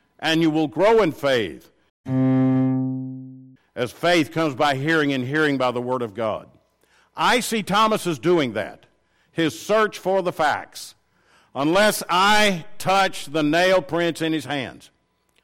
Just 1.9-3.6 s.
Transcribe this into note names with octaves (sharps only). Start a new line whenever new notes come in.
C3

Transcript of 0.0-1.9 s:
and you will grow in faith